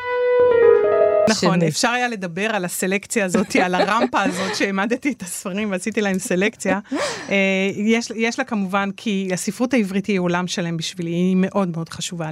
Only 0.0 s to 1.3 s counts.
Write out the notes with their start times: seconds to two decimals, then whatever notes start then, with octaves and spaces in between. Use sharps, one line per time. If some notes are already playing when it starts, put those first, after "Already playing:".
Already playing: B4
0.40 B4
0.51 A#4
0.62 G#4
0.84 D#5
0.92 E5
1.01 D#5